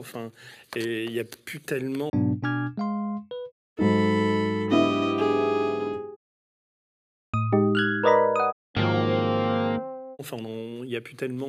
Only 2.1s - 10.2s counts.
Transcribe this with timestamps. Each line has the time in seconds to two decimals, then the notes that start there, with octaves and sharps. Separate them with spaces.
2.13 G#2 B2 F#3 B3 D4
2.43 B2 D4 G#5 D6 F6 G#6
2.78 G#3 F5 C6
3.31 B4
3.79 G#2 F#3 D#4 A4 B5
4.70 D3 B3 E4 G4 D#5
5.18 G#4
7.34 A2 D#6
7.53 G#3 D#4 G4
7.75 F6 F#6 G#6
8.04 A#4 B4 D5 D#5 A#5 B5
8.36 F#5 D#6
8.77 G#2 D#3 F3 F#3 A#3 C4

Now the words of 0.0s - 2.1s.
Enfin, et il n'y a plus tellement.